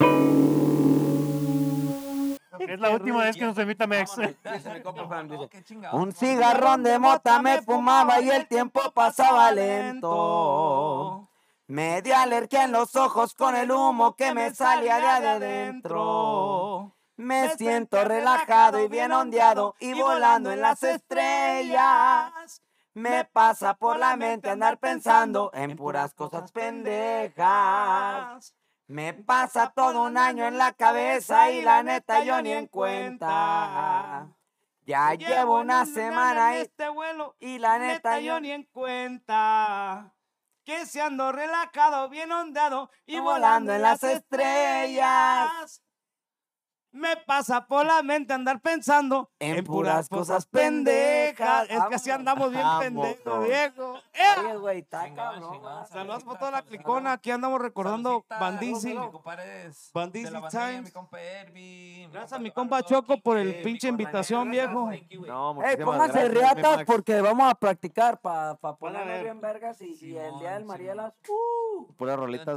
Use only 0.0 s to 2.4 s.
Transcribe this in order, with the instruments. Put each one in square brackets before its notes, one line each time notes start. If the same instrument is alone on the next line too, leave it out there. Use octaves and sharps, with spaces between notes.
[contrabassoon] D#1 [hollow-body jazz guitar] D3 D#4 B4 [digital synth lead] C#4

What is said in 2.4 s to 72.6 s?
Es la última vez que nos invita Mex. Un cigarrón de mota me fumaba y el tiempo pasaba lento. Me di alergia en los ojos con el humo que me salía de adentro. Me siento relajado y bien ondeado y volando en las estrellas. Me pasa por la mente andar pensando en puras cosas pendejas. Me pasa todo un año en la cabeza y la neta yo ni en cuenta. Ya llevo una semana en y, este vuelo y la neta yo ni en cuenta. Que se ando relajado, bien ondeado Y volando en las estrellas. Me pasa por la mente andar pensando En puras cosas pendejas. Es que así andamos bien Vamos. pendejos, viejo. Oye, güey, está cabrón. Saludos por toda la clicona. Aquí andamos recordando la bandilla, Times. Mi compa Herbie, mi Gracias a compa mi compa Choco por el Quique, pinche invitación, viejo. No, Ey, pónganse riatas porque vamos a practicar para Van a ponernos bien vergas y, y el día del Marielas. Uh, Puras rolitas